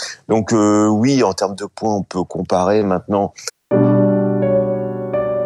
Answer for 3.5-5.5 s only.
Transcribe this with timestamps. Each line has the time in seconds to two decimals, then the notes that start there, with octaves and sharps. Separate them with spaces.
3.71 B2 G3 D4 D5
4.42 C#5
5.13 D5